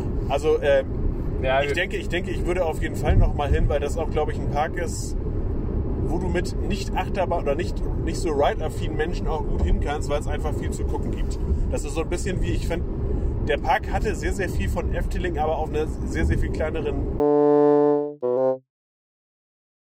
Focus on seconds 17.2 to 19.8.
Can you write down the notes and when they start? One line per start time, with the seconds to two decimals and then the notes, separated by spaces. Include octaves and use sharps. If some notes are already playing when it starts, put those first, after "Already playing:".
Already playing: D3
18.22 B2
18.37 C3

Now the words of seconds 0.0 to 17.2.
Also, ähm, ja, ich denke, ich denke, ich würde auf jeden Fall noch mal hin, weil das auch, glaube ich, ein Park ist, wo du mit nicht Achterbahn oder nicht, nicht so ride-affinen Menschen auch gut hin kannst, weil es einfach viel zu gucken gibt. Das ist so ein bisschen wie, ich finde, der Park hatte sehr, sehr viel von Efteling, aber auf einer sehr, sehr viel kleineren